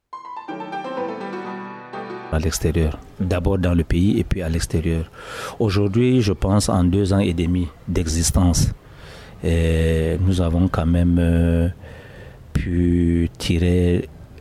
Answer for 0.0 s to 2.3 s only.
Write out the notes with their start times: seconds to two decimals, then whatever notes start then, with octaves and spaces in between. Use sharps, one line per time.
0.13 C6
0.25 B5
0.36 A5
0.48 D#3 F#3 A3 G4 G5
0.60 A4 A5
0.72 G4 G5
0.84 C4 C5
0.97 A2 G3 B3 B4
1.08 A3 A4
1.20 G3 G4
1.33 F#4
1.45 B2 G3
1.93 B2 G3 A3 G4
2.10 F#4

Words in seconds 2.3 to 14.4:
à l'extérieur. D'abord dans le pays et puis à l'extérieur. Aujourd'hui, je pense en deux ans et demi d'existence, nous avons quand même euh, pu tirer